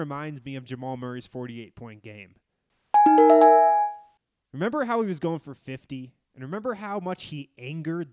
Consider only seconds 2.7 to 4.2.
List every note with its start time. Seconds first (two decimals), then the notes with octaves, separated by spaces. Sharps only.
2.94 G#5
3.06 D#4
3.18 A#4
3.30 E5
3.41 G#5